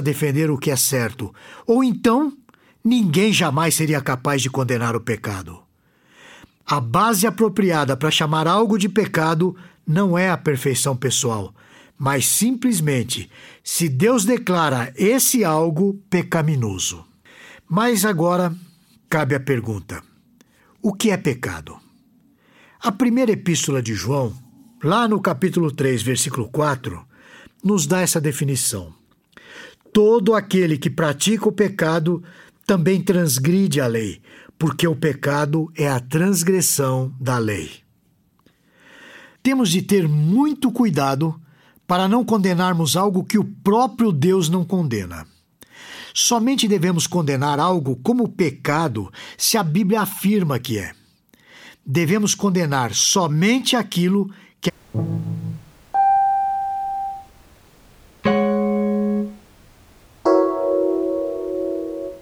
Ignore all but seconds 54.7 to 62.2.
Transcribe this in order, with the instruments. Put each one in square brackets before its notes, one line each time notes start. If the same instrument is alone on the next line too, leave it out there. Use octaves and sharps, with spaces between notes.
[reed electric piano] A2 D3 E3
[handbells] G5
[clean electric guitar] G#3 C#5 F#5
[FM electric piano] E4 F#4 A#4 B4 C#5 E5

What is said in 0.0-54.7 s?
defender o que é certo, ou então ninguém jamais seria capaz de condenar o pecado. A base apropriada para chamar algo de pecado não é a perfeição pessoal, mas simplesmente se Deus declara esse algo pecaminoso. Mas agora cabe a pergunta: o que é pecado? A primeira epístola de João, lá no capítulo 3, versículo 4, nos dá essa definição. Todo aquele que pratica o pecado também transgride a lei, porque o pecado é a transgressão da lei. Temos de ter muito cuidado para não condenarmos algo que o próprio Deus não condena. Somente devemos condenar algo como pecado se a Bíblia afirma que é. Devemos condenar somente aquilo que